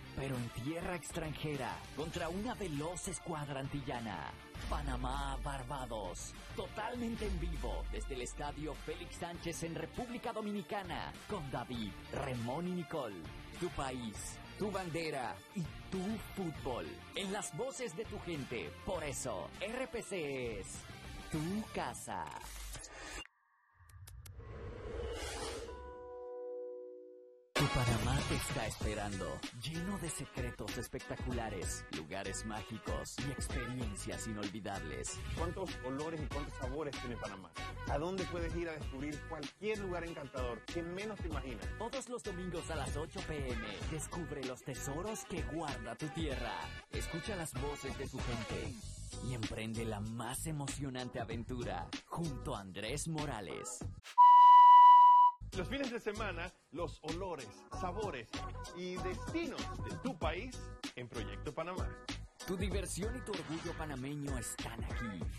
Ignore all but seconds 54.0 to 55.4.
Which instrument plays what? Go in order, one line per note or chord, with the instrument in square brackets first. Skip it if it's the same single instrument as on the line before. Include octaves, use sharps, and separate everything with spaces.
[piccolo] B5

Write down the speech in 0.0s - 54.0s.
Pero en tierra extranjera, contra una veloz escuadra antillana. Panamá, Barbados. Totalmente en vivo desde el estadio Félix Sánchez en República Dominicana. Con David, Remón y Nicole. Tu país, tu bandera y tu fútbol. En las voces de tu gente. Por eso, RPC es tu casa. Tu Panamá te está esperando, lleno de secretos espectaculares, lugares mágicos y experiencias inolvidables. ¿Cuántos olores y cuántos sabores tiene Panamá? ¿A dónde puedes ir a descubrir cualquier lugar encantador que menos te imaginas? Todos los domingos a las 8 pm, descubre los tesoros que guarda tu tierra. Escucha las voces de tu gente y emprende la más emocionante aventura junto a Andrés Morales.